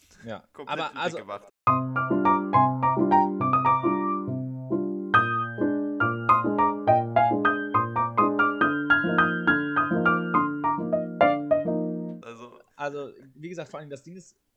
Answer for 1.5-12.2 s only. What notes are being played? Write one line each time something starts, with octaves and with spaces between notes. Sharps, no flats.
C3 C6 D#6
D6 F6
G3 D4 F4
A#5 D6
C3 G#5 C6
A#5 D6
G3 D4 F4
G5 A#5
C3 D6
D#6
A#5 D6
G3 D4 F4
C3
G3 D4 F4
A#2 D#6 G6
G#3 D4
A#2 D6 F6
C6 D#6
G#3 D4
A#5 D6
A#2 D#5 G5
F5 G#5
G#3 D4
D#6 G6
A#2 C6 D#6
A#5 D6
G#3 D4 C6 D#6
D6 F6
D3 D#6 G6
F6 G#6
F3 A#3 D#4
D#6 G6
D3 F6 G#6
D#6 G6
F3 A#3 D#4
D6 F6
D3 C6 D#6
A#5 D6
F3 A#3 D#4
D#5
D3 D5 F5
D#5
F3 A#3 D#4